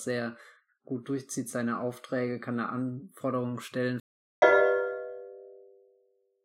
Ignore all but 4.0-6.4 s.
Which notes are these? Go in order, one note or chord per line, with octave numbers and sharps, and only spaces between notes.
G4 B4 D5 D#5 F5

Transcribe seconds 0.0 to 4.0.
sehr gut durchzieht, seine Aufträge, kann er Anforderungen stellen,